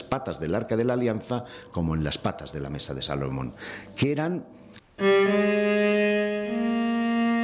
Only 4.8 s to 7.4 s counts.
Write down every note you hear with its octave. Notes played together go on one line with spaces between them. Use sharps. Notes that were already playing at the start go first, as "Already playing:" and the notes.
G3
G#3
A#3